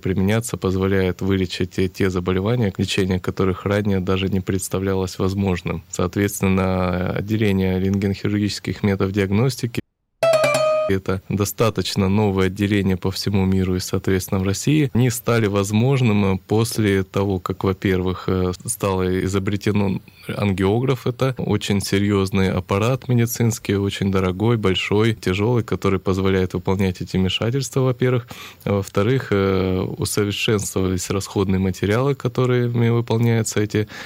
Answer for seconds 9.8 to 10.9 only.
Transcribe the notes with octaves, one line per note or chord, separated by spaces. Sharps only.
E5
D#5
D5
D#5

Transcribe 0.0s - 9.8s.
применяться, позволяют вылечить те заболевания, лечение которых ранее даже не представлялось возможным. Соответственно, отделение рентгенхирургических методов диагностики.